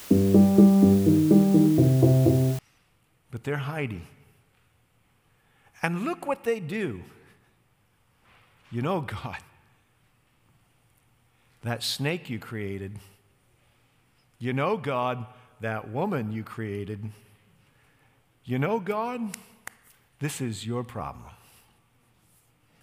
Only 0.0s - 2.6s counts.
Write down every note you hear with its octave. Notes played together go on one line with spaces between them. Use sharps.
G2
G3
G3
G2
D#3
G3
D#3
C3
C3
C3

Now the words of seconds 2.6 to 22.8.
but they're hiding. And look what they do. You know, God, that snake you created, you know, God, that woman you created, you know, God, this is your problem.